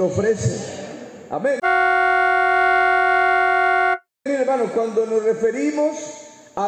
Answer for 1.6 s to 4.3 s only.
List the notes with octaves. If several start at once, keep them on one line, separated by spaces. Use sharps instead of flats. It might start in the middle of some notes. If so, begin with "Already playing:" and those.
F#4 F5